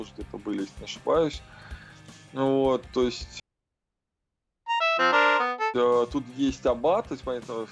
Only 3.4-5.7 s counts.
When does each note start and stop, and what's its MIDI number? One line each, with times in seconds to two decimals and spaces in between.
4.69 4.79 82
4.80 4.94 76
4.99 5.09 53
4.99 5.09 60
5.12 5.39 62
5.12 5.39 70
5.12 5.39 72
5.39 5.53 59
5.60 5.68 69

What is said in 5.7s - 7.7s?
э, тут есть Абат, то есть, понятно,